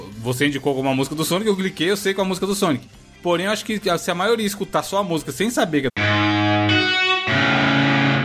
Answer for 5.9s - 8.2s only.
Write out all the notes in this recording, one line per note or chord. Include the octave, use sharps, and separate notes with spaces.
G#2
F#4
A2 C#3